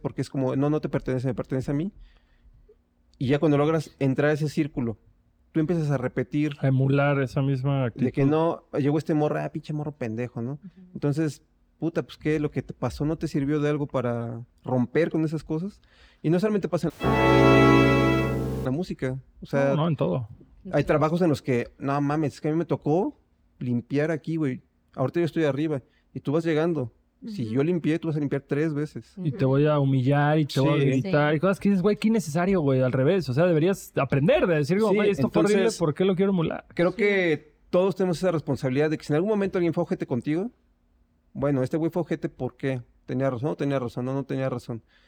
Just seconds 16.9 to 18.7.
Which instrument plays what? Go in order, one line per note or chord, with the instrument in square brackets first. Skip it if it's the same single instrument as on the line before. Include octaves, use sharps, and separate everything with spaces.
[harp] C2 C3 A3 [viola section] C#4 E4 E5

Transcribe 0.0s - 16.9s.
porque es como, no, no te pertenece, me pertenece a mí. Y ya cuando logras entrar a ese círculo, tú empiezas a repetir A emular esa misma actitud. de que no, llegó este morro, ah, pinche morro pendejo, ¿no? Entonces, puta, pues qué, lo que te pasó no te sirvió de algo para romper con esas cosas. Y no solamente pasa en